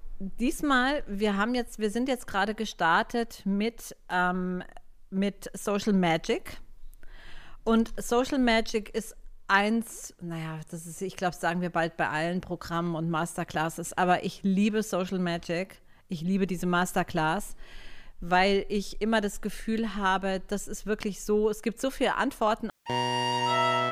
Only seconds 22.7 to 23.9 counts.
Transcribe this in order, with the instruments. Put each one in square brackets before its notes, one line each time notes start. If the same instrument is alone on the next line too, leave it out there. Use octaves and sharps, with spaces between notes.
[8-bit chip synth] B2 [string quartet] A#5
[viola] E5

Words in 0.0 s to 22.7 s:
diesmal, wir haben jetzt, wir sind jetzt gerade gestartet mit, ähm, mit Social Magic. Und Social Magic ist eins, naja, das ist, ich glaube, sagen wir bald bei allen Programmen und Masterclasses, aber ich liebe Social Magic. Ich liebe diese Masterclass, weil ich immer das Gefühl habe, das ist wirklich so, es gibt so viele Antworten